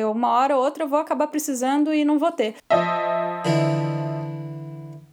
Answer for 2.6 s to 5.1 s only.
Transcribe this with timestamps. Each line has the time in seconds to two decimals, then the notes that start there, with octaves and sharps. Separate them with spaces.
2.70 F3 D#5 E5
3.45 D3 E3 E4